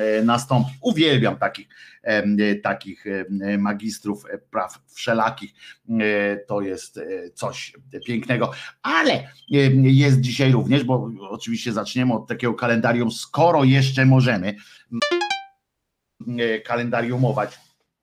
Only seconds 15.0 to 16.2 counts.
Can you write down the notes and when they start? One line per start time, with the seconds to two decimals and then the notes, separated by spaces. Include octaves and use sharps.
15.02 D5
15.11 F4
15.21 G#5
15.30 G5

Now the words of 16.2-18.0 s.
kalendariumować